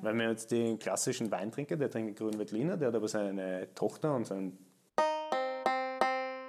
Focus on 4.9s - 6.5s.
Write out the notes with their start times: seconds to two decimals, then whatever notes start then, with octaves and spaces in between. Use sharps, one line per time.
4.98 D#4
5.32 C4
5.66 C4
6.01 C4